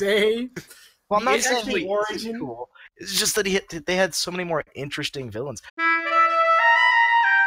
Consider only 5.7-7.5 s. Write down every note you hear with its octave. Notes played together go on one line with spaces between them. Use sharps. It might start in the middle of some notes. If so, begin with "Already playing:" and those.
E4
D5
E5
E5
E5
A#5
B5
A#5
A#5
G5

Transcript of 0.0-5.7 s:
say. Well, I'm not saying actually he origin- cool. It's just that he had, they had so many more interesting villains.